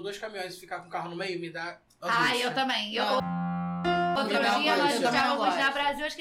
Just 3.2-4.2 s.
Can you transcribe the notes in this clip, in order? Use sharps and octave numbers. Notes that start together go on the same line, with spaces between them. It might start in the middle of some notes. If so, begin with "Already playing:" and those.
Already playing: F2
F4